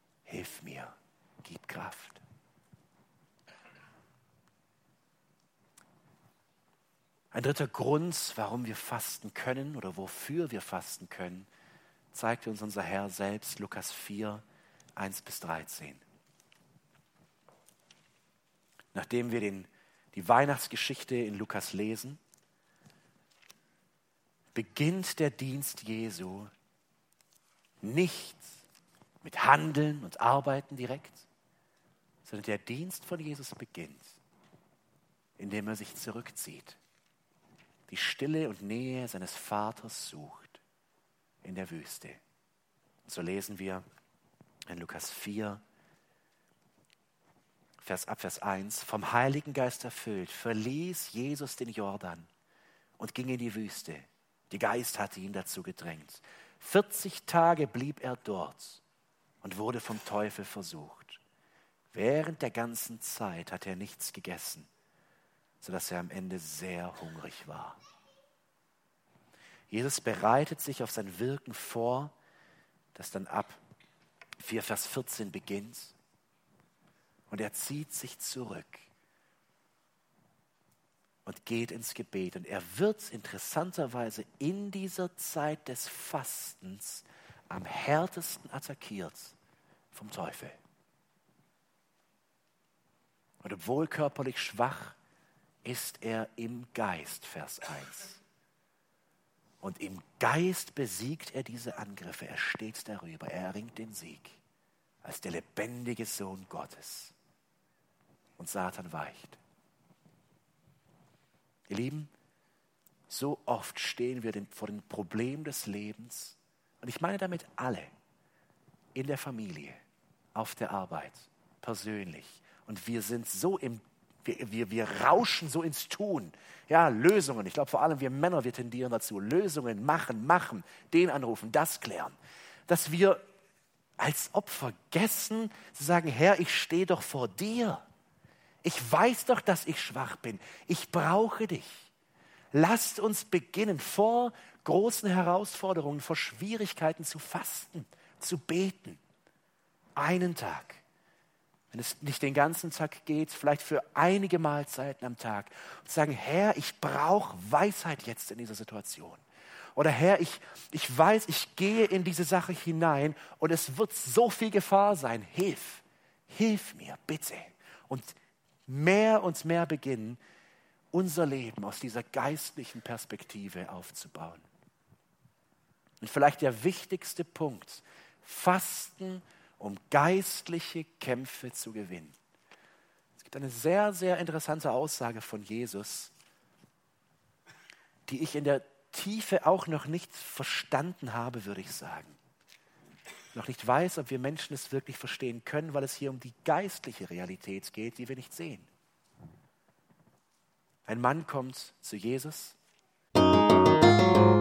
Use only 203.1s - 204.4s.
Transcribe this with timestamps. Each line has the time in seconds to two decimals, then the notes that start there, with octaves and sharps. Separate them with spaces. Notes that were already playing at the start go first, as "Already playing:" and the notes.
203.15 F#2 D#4
203.33 G#3
203.50 F#2
203.66 D#3
203.82 G#2 F4
203.99 F#3
204.15 G#2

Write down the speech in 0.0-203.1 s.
hilf mir, gib Kraft. Ein dritter Grund, warum wir fasten können oder wofür wir fasten können, zeigte uns unser Herr selbst, Lukas 4, 1 bis 13. Nachdem wir den, die Weihnachtsgeschichte in Lukas lesen, beginnt der Dienst Jesu nicht mit Handeln und Arbeiten direkt, sondern der Dienst von Jesus beginnt, indem er sich zurückzieht die Stille und Nähe seines Vaters sucht in der Wüste. so lesen wir in Lukas 4, Vers, ab Vers 1, vom Heiligen Geist erfüllt, verließ Jesus den Jordan und ging in die Wüste. Die Geist hatte ihn dazu gedrängt. 40 Tage blieb er dort und wurde vom Teufel versucht. Während der ganzen Zeit hat er nichts gegessen, sodass er am Ende sehr hungrig war. Jesus bereitet sich auf sein Wirken vor, das dann ab 4 Vers 14 beginnt. Und er zieht sich zurück und geht ins Gebet. Und er wird interessanterweise in dieser Zeit des Fastens am härtesten attackiert vom Teufel. Und obwohl körperlich schwach, ist er im Geist, Vers 1. Und im Geist besiegt er diese Angriffe. Er steht darüber. Er erringt den Sieg als der lebendige Sohn Gottes. Und Satan weicht. Ihr Lieben, so oft stehen wir vor dem Problem des Lebens. Und ich meine damit alle. In der Familie, auf der Arbeit, persönlich. Und wir sind so im wir, wir, wir rauschen so ins Tun. Ja, Lösungen. Ich glaube vor allem wir Männer, wir tendieren dazu. Lösungen machen, machen, den anrufen, das klären. Dass wir als ob vergessen zu sagen, Herr, ich stehe doch vor dir. Ich weiß doch, dass ich schwach bin. Ich brauche dich. Lasst uns beginnen, vor großen Herausforderungen, vor Schwierigkeiten zu fasten, zu beten. Einen Tag wenn es nicht den ganzen Tag geht, vielleicht für einige Mahlzeiten am Tag und sagen, Herr, ich brauche Weisheit jetzt in dieser Situation. Oder Herr, ich, ich weiß, ich gehe in diese Sache hinein und es wird so viel Gefahr sein. Hilf, hilf mir, bitte. Und mehr und mehr beginnen, unser Leben aus dieser geistlichen Perspektive aufzubauen. Und vielleicht der wichtigste Punkt, Fasten um geistliche Kämpfe zu gewinnen. Es gibt eine sehr, sehr interessante Aussage von Jesus, die ich in der Tiefe auch noch nicht verstanden habe, würde ich sagen. Noch nicht weiß, ob wir Menschen es wirklich verstehen können, weil es hier um die geistliche Realität geht, die wir nicht sehen. Ein Mann kommt zu Jesus